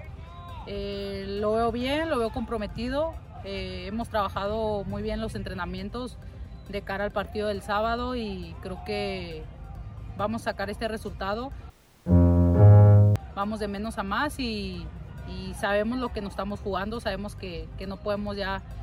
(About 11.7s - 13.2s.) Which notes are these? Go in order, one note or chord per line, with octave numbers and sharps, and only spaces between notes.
F2
G#2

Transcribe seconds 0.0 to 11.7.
Eh, lo veo bien, lo veo comprometido. Eh, hemos trabajado muy bien los entrenamientos de cara al partido del sábado y creo que vamos a sacar este resultado.